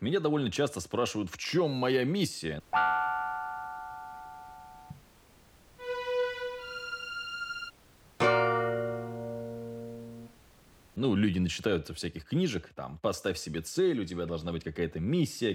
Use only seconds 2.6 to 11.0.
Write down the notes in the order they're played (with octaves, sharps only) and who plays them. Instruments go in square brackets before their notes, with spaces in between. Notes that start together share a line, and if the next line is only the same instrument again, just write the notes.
[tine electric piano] F#5 A5 D6 F6 F#6
[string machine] B4
F6
F6
[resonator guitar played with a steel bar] A#2 A#3 F#4 D5